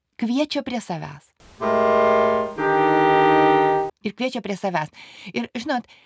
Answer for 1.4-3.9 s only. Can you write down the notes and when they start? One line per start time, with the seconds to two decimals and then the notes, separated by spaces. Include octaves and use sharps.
1.61 A2 G#3 G4 A#4 C6
2.58 D3 D#3 D#4 G4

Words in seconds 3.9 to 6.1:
Ir kviečia prie savęs. Ir, žinot,